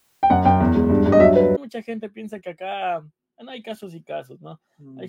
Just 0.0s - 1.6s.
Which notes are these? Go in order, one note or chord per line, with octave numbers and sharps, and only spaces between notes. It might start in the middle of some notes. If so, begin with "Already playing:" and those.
G5
F#2 F#5
F#2 G5
E2
G#3
G2
G2
D#5
F#3 E5
B4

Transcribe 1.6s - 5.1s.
mucha gente piensa que acá, no hay casos y casos, ¿no? Hay mm.